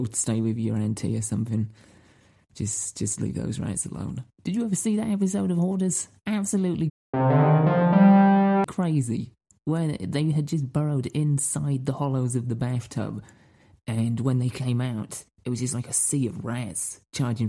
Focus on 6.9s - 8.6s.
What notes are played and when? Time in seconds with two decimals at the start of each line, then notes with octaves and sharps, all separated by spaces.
7.14 C3
7.30 D3
7.40 D#3
7.66 F3
7.93 G3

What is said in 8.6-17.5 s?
crazy. Where they had just burrowed inside the hollows of the bathtub, and when they came out, it was just like a sea of rats charging